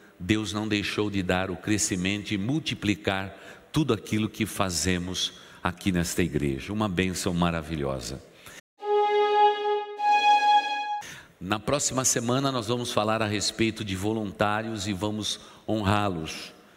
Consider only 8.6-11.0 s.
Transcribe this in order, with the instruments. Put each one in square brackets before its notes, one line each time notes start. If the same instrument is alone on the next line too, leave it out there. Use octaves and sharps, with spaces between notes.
[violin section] G#4
G#5